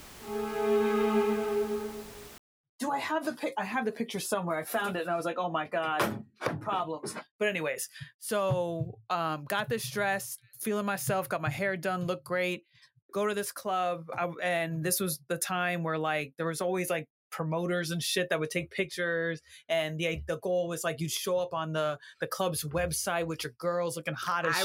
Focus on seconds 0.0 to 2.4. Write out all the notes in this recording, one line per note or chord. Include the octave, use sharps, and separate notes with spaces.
A3 G#4